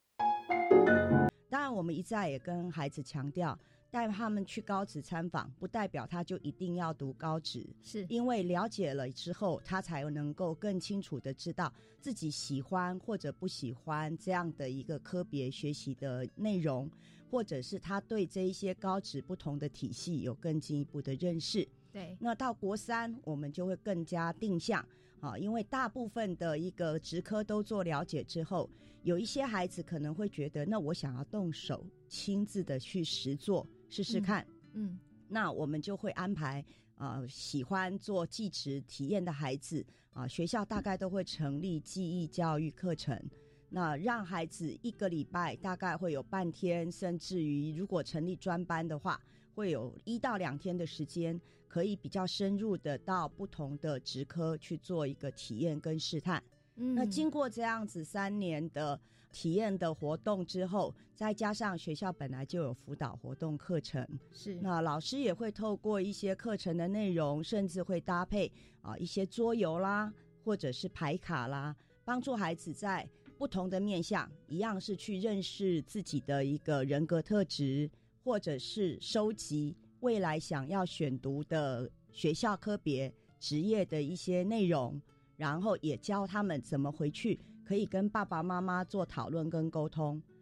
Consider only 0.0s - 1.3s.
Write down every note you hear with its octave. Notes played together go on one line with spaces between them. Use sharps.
G#5
F4 F5 C7
A#2 F#3 D4 F#4 G#4
F#1 D#5 F#6 A6
F2 A2 D3 G#3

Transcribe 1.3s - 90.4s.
当然，我们一再也跟孩子强调，带他们去高职参访，不代表他就一定要读高职，是因为了解了之后，他才能够更清楚的知道自己喜欢或者不喜欢这样的一个科别学习的内容，或者是他对这一些高职不同的体系有更进一步的认识。对，那到国三，我们就会更加定向。啊，因为大部分的一个职科都做了解之后，有一些孩子可能会觉得，那我想要动手亲自的去实做试试看。嗯，那我们就会安排啊，喜欢做记职体验的孩子啊，学校大概都会成立记忆教育课程，那让孩子一个礼拜大概会有半天，甚至于如果成立专班的话。会有一到两天的时间，可以比较深入的到不同的职科去做一个体验跟试探。嗯，那经过这样子三年的体验的活动之后，再加上学校本来就有辅导活动课程，是那老师也会透过一些课程的内容，甚至会搭配啊一些桌游啦，或者是牌卡啦，帮助孩子在不同的面向，一样是去认识自己的一个人格特质。或者是收集未来想要选读的学校科别职业的一些内容，然后也教他们怎么回去可以跟爸爸妈妈做讨论跟沟通。